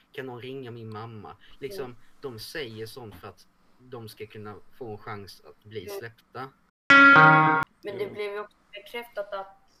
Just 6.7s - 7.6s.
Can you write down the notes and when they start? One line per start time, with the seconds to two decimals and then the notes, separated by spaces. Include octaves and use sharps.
6.90 C#4
7.16 D#3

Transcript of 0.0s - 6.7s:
Kan någon ringa min mamma? Liksom, de säger sånt för att de ska kunna få en chans att bli Mm. släppta.